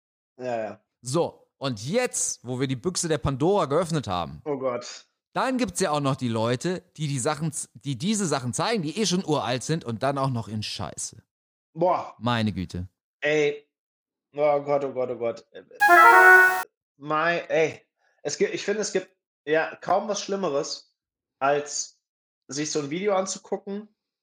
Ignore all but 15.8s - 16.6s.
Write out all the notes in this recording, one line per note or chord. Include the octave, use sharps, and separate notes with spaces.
G#5
F4
E5
A#4
F#4